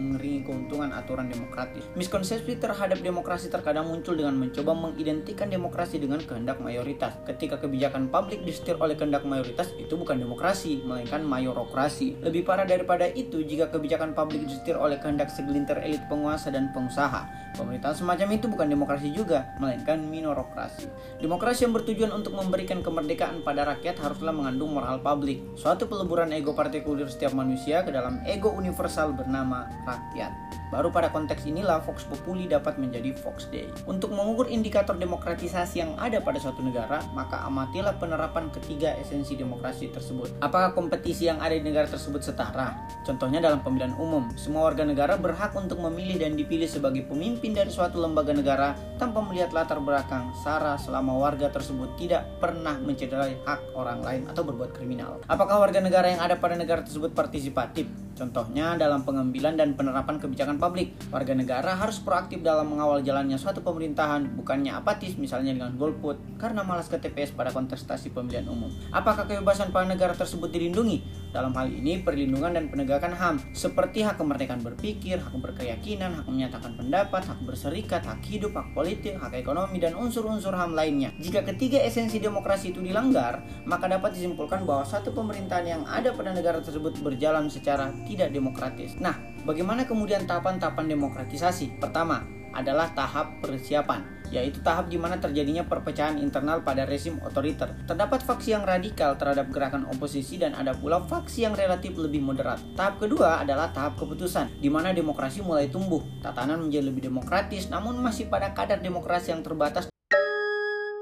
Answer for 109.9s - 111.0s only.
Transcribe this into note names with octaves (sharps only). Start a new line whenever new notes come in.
G#4 D5 E6 G#6 A#6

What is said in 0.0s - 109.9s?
mengeringi keuntungan aturan demokratis. Miskonsepsi terhadap demokrasi terkadang muncul dengan mencoba mengidentikan demokrasi dengan kehendak mayoritas. Ketika kebijakan publik disetir oleh kehendak mayoritas, itu bukan demokrasi, melainkan mayorokrasi. Lebih parah daripada itu, jika kebijakan publik disetir oleh kehendak segelintir elit penguasa dan pengusaha, pemerintahan semacam itu bukan demokrasi juga, melainkan minorokrasi. Demokrasi yang bertujuan untuk memberikan kemerdekaan pada rakyat haruslah mengandung moral publik suatu peleburan ego partikulir setiap manusia ke dalam ego universal bernama rakyat. Baru pada konteks inilah Vox Populi dapat menjadi Vox Dei. Untuk mengukur indikator demokratisasi yang ada pada suatu negara, maka amatilah penerapan ketiga esensi demokrasi tersebut. Apakah kompetisi yang ada di negara tersebut setara? Contohnya dalam pemilihan umum, semua warga negara berhak untuk memilih dan dipilih sebagai pemimpin dari suatu lembaga negara tanpa melihat latar belakang SARA selama warga tersebut tidak pernah mencederai hak orang lain atau berbuat kriminal. Apakah warga negara yang ada pada negara tersebut partisipatif? Contohnya dalam pengambilan dan penerapan kebijakan publik, warga negara harus proaktif dalam mengawal jalannya suatu pemerintahan, bukannya apatis misalnya dengan golput karena malas ke TPS pada kontestasi pemilihan umum. Apakah kebebasan pada negara tersebut dilindungi? Dalam hal ini perlindungan dan penegakan HAM seperti hak kemerdekaan berpikir, hak berkeyakinan, hak menyatakan pendapat, hak berserikat, hak hidup, hak politik, hak ekonomi dan unsur-unsur HAM lainnya. Jika ketiga esensi demokrasi itu dilanggar, maka dapat disimpulkan bahwa satu pemerintahan yang ada pada negara tersebut berjalan secara tidak demokratis. Nah, bagaimana kemudian tahapan-tahapan demokratisasi? Pertama, adalah tahap persiapan yaitu tahap di mana terjadinya perpecahan internal pada rezim otoriter. Terdapat faksi yang radikal terhadap gerakan oposisi dan ada pula faksi yang relatif lebih moderat. Tahap kedua adalah tahap keputusan, di mana demokrasi mulai tumbuh. Tatanan menjadi lebih demokratis, namun masih pada kadar demokrasi yang terbatas